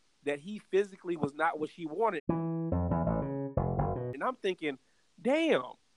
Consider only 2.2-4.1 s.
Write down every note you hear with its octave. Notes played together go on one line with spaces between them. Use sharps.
E3
F2
E2
A1
C#3
F1
F#1
B2